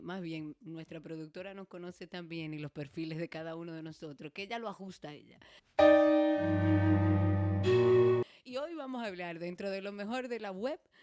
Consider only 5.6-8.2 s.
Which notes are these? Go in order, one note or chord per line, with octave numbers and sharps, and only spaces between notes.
D#4 D5 D#5 G5
G2 F3
A#2 F#4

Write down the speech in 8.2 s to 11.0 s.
Y hoy vamos a hablar dentro de lo mejor de la web